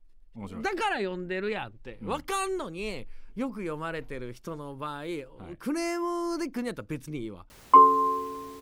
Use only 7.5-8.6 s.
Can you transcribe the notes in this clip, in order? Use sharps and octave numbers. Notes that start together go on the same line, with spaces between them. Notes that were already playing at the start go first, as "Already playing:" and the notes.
C#4 F#4 A4 C6